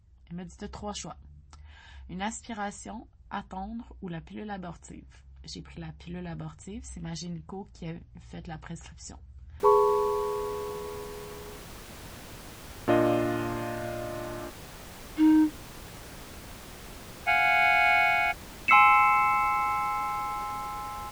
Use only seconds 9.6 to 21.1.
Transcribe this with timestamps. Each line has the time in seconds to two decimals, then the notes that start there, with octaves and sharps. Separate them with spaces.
9.63 G#4 B4 A5 B5 C#6
12.88 A#2 D4 F4 D#5
15.18 D#4
17.27 F5 F#5 G#5
18.68 G#5 C6 E6 C7 C#7 E7